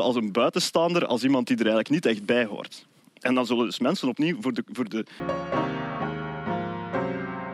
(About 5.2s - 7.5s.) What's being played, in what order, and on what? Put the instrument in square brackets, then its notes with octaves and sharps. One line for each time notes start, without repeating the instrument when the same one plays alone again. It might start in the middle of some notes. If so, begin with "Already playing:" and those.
Already playing: [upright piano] D#2 C#3 F3
C#5
C2 C3 D#3 A#3 D#4 C#5
D#2 D#3 G#3
G#2 F3 A#3
C#2 C3 F#3 C5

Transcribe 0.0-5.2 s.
als een buitenstaander, als iemand die er eigenlijk niet echt bij hoort. En dan zullen dus mensen opnieuw voor de, voor de